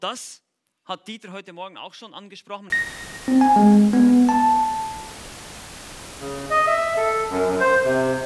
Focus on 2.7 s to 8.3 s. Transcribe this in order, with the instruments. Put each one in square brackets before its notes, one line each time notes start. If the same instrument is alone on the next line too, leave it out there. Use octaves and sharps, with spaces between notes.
[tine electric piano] A#6
C4
G#5
G#3
B3
A5
[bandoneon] C#3
D#5
E5
A4
F#2
F#2
C5
C3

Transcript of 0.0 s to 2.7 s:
das hat Dieter heute Morgen auch schon angesprochen.